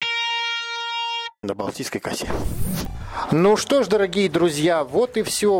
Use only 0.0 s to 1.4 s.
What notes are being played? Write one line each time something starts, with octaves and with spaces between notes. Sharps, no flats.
A#4